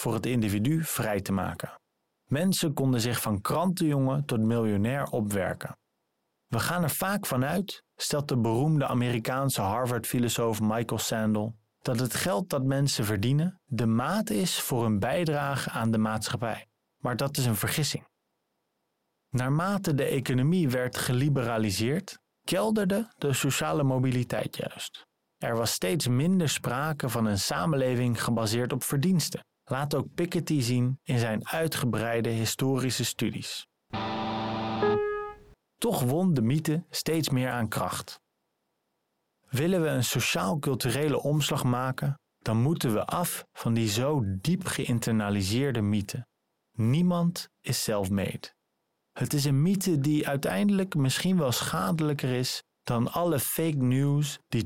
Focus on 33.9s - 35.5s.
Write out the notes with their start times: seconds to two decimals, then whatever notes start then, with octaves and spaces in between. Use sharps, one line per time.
33.94 A2 G3
34.82 G#4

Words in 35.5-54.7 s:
Toch won de mythe steeds meer aan kracht. Willen we een sociaal-culturele omslag maken, dan moeten we af van die zo diep geïnternaliseerde mythe. Niemand is self-made. Het is een mythe die uiteindelijk misschien wel schadelijker is dan alle fake news die